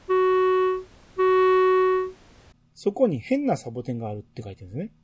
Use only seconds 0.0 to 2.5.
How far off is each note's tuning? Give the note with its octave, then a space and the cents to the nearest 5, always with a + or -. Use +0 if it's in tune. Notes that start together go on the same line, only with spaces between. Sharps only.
F#4 +10
F#4 +10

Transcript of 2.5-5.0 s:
そこに変なサボテンがあるって書いてるんですね。